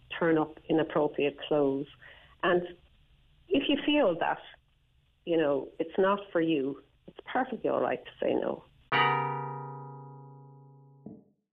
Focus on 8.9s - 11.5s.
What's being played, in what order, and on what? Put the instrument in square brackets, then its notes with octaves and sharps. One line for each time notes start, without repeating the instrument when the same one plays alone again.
[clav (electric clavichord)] C#3 B3 G4 A#4 F#5 A#5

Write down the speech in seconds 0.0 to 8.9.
turn up in appropriate clothes. And if you feel that, you know, it's not for you, it's perfectly all right to say no.